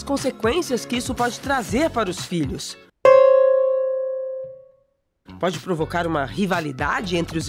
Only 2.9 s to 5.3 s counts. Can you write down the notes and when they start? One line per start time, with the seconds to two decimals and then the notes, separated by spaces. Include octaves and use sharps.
3.05 C5 C#5